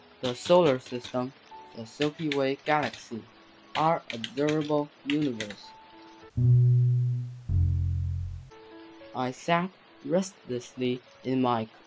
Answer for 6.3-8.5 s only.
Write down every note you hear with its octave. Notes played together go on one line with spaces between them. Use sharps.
B2
F1